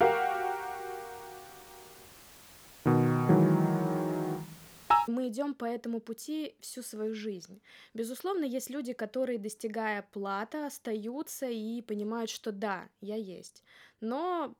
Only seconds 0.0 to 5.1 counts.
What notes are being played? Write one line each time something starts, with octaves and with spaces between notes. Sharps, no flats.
F#4 G4 A#4 F5
B2 D#3
D#3 E3 F#3 G#3
G#5 A#5 E6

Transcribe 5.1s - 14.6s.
мы идем по этому пути всю свою жизнь. Безусловно, есть люди, которые, достигая плата, остаются и понимают, что да, я есть. Но